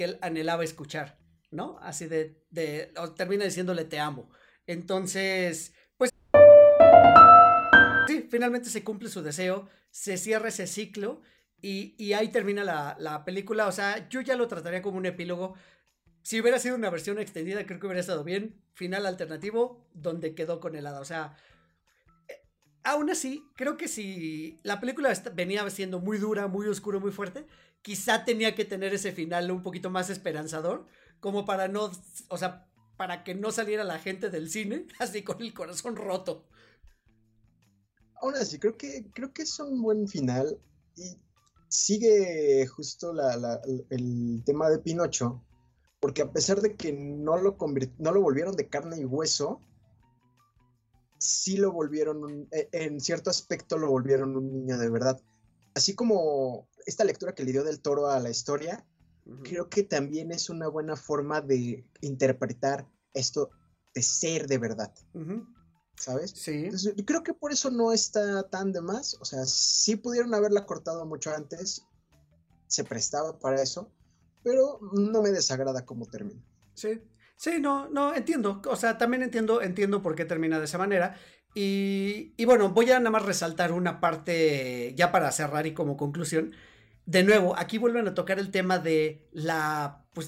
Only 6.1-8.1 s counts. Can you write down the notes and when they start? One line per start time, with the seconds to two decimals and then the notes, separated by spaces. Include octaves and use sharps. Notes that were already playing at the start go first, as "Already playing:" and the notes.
6.34 D5
6.80 E5
6.93 F5
7.04 F5
7.16 E6
7.73 G6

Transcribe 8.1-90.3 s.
sí, finalmente se cumple su deseo, se cierra ese ciclo y, y ahí termina la, la película. O sea, yo ya lo trataría como un epílogo. Si hubiera sido una versión extendida, creo que hubiera estado bien. Final alternativo, donde quedó con el hada. O sea, aún así, creo que si la película venía siendo muy dura, muy oscuro, muy fuerte, quizá tenía que tener ese final un poquito más esperanzador, como para no, o sea, para que no saliera la gente del cine así con el corazón roto. Aún así, creo que, creo que es un buen final. Y sigue justo la- el tema de Pinocho. Porque a pesar de que no lo, no lo volvieron de carne y hueso, sí lo volvieron, un- e- en cierto aspecto lo volvieron un niño de verdad. Así como esta lectura que le dio del toro a la historia, creo que también es una buena forma de interpretar esto de ser de verdad, ¿sabes? Sí. Entonces, yo creo que por eso no está tan de más. O sea, sí pudieron haberla cortado mucho antes. Se prestaba para eso. Pero no me desagrada cómo termina. Sí, sí, no, no, entiendo. O sea, también entiendo, entiendo por qué termina de esa manera. Y, y bueno, voy a nada más resaltar una parte ya para cerrar y como conclusión. De nuevo, aquí vuelven a tocar el tema de la, pues